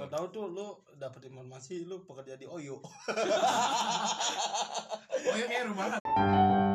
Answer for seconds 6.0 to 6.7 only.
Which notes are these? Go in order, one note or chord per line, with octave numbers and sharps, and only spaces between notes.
A5
G2 G5
F#5
G2 G5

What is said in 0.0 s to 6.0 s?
tahu tuh lu dapat informasi lu pekerja di Oyo ya kayak rebahan